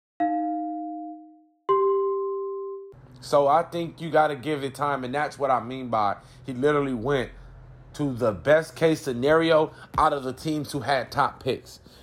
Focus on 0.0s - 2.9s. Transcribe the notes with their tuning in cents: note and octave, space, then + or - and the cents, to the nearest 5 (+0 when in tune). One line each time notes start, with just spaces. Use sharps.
D#4 +0 F5 +0
G4 +0 C6 +0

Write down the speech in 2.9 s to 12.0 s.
So I think you got to give it time, and that's what I mean by he literally went to the best case scenario out of the teams who had top picks.